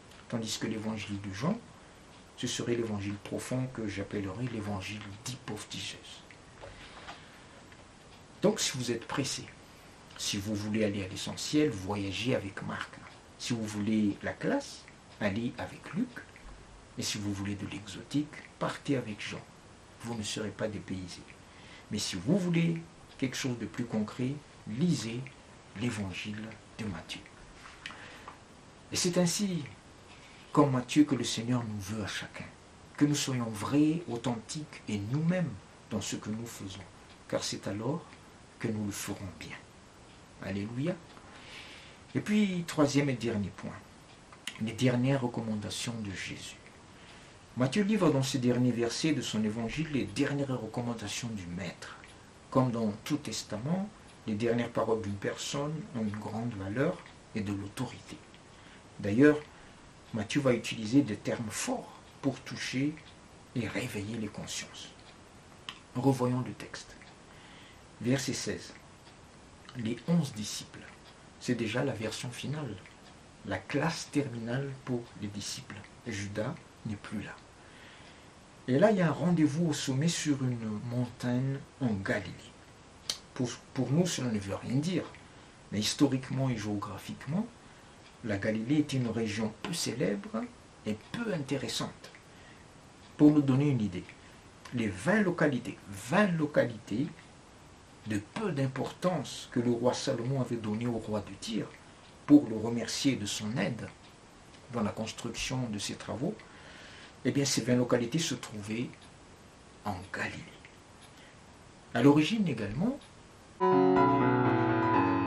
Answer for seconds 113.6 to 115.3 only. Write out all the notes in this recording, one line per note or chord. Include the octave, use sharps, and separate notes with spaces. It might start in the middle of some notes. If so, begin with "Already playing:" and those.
Already playing: F#3 B5
C#3
B1 B5
B2
A2
A2
B5
F#2 A5